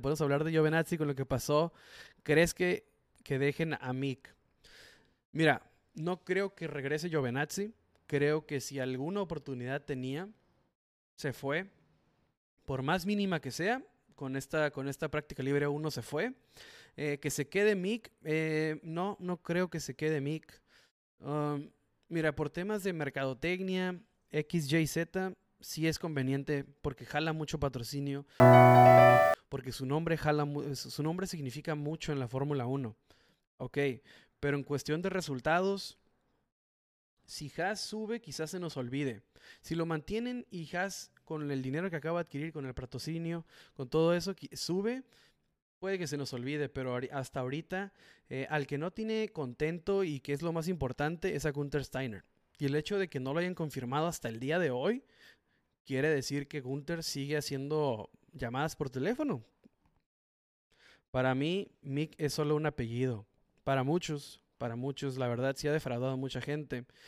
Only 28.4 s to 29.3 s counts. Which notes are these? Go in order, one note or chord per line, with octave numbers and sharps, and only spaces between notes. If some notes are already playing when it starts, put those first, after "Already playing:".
Already playing: B2 B3 E4 D5 E5
F#5
F#5
E5
D5
E5